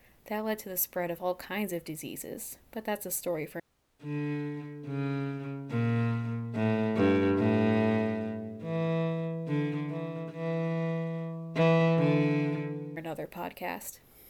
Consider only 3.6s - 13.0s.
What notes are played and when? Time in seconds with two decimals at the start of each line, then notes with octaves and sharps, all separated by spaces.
4.03 D3
4.87 C#3
5.70 A#2
6.55 A2
6.96 G2
7.38 A2
8.63 E3
9.48 D3
9.89 E3
10.31 E3
11.56 E3
11.98 D3